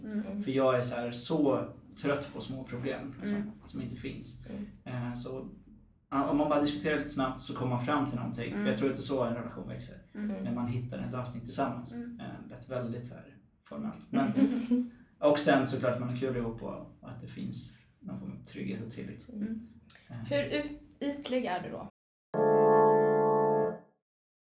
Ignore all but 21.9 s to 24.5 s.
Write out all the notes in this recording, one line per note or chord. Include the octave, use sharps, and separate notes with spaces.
D3 F3 G#3 A3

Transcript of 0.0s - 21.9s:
Mm. För jag är så, här, så trött på små problem liksom, Mm. som inte finns. Mm. Eh, så om man bara diskuterar lite snabbt så kommer man fram till någonting. Mm. För jag tror inte så en relation växer. Mm. När man hittar en lösning tillsammans. Mm. Eh, lät väldigt så här formellt. Men, och sen såklart att man har kul ihop och att det finns någon form av trygghet och tillit. Mm. Eh, Hur ut, ytlig är du då?